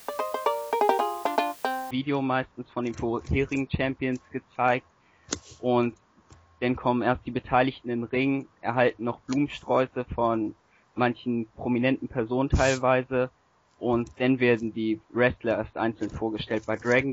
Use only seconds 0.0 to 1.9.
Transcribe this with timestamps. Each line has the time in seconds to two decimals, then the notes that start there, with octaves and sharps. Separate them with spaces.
0.08 D5
0.19 C5 D#5
0.34 C5
0.46 A#4 D5
0.73 A#4
0.81 G#4
0.89 G4 A#4
0.99 F4 G#4
1.25 D4 F4
1.38 D4 F4
1.65 C4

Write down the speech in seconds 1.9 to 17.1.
Video meistens von den vorherigen Champions gezeigt und dann kommen erst die Beteiligten in den Ring, erhalten noch Blumensträuße von manchen prominenten Personen teilweise und dann werden die Wrestler erst einzeln vorgestellt. Bei Dragon